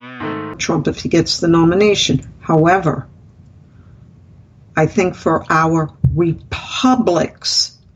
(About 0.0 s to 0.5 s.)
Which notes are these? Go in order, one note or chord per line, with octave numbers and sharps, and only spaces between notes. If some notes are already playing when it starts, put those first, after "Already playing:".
Already playing: B2
G#2 D#3 A3 D#4 A4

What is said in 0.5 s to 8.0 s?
Trump if he gets the nomination. However, I think for our republic's